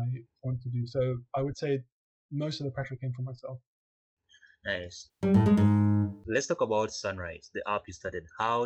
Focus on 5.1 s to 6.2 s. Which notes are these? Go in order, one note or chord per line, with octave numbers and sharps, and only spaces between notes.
G3
A2
G#3
G#2